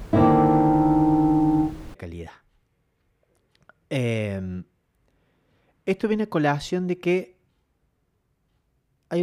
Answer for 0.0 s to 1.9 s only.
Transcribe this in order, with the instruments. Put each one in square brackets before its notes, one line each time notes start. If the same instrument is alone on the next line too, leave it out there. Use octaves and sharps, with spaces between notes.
[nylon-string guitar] D3 D#3 A#3 C4 E4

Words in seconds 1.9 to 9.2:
calidad. Em, esto viene a colación de que hay